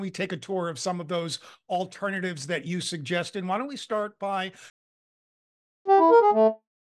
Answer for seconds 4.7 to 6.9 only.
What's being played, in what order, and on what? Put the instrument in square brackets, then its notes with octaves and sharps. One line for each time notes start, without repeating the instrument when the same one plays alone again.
[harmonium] G4
E4
A#4
G#4
A3